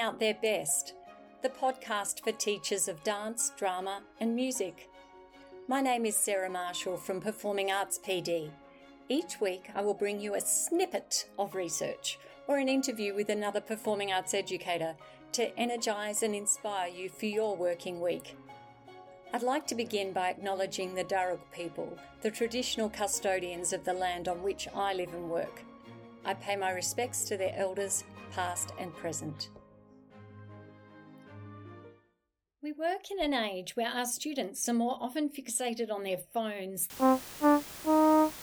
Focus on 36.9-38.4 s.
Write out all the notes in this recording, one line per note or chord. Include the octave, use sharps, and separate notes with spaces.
C4
D4
D#4